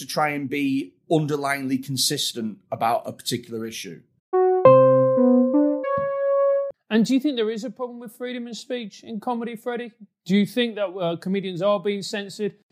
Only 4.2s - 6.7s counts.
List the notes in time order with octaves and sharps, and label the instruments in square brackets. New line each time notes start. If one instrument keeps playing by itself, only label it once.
[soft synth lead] F#4
[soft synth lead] C3 [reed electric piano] C5
[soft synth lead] B3
D4
C#5